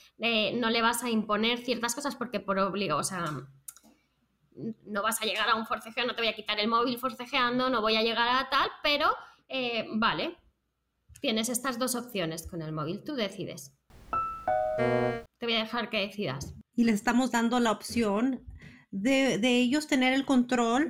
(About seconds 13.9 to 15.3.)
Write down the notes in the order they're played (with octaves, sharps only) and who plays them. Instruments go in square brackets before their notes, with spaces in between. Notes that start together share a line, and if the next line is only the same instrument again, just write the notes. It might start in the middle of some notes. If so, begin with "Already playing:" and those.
[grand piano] E6
[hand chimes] D#5 [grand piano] F#5
[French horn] B2 [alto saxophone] A#3